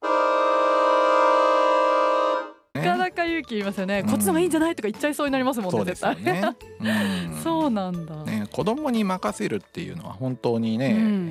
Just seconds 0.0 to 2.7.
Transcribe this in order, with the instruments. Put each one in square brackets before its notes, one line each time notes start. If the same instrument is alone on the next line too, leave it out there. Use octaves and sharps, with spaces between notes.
[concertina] D#4 E4 G#4 A#4 C5 D5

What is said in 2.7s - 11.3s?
なかなか勇気いりますよね、うん。こっちの方がいいんじゃないとか言っちゃいそうになりますもんねそうですよ絶対そうなんだ、ね、子供に任せるっていうのは本当にね、うん。